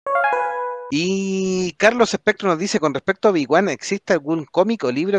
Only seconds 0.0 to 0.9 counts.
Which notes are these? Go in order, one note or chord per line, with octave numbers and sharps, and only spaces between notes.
C#5
F5
G#5
B4